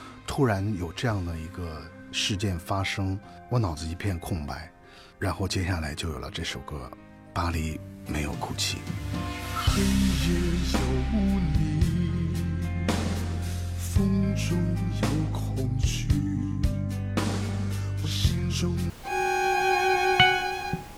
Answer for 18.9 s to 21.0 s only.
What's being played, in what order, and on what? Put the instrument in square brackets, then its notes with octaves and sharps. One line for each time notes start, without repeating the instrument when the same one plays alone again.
[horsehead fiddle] F#4 G5 [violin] G#5
[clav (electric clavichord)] F#5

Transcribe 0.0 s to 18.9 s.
突然有这样的一个事件发生，我脑子一片空白。然后接下来就有了这首歌，《巴黎没有哭泣》。黑夜有你，风中有恐惧，我心中